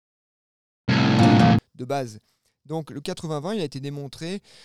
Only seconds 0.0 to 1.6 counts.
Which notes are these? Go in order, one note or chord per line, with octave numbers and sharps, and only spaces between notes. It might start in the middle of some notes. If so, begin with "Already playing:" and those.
C2 A2
A#2 D4
E2 A#2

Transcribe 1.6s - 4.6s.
de base. Donc le 80-20, il a été démontré